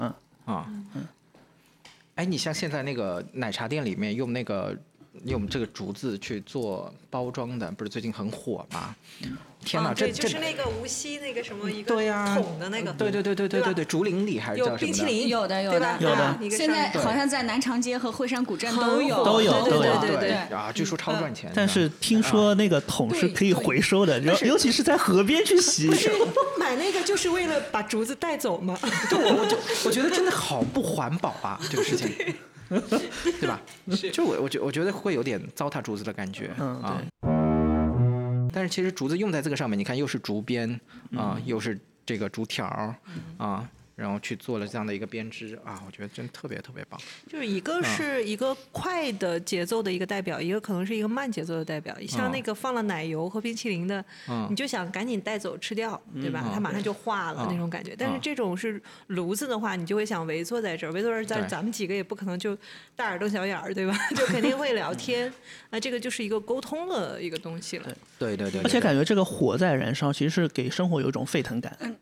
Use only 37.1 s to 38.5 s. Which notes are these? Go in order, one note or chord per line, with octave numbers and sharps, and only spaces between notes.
D#2
B2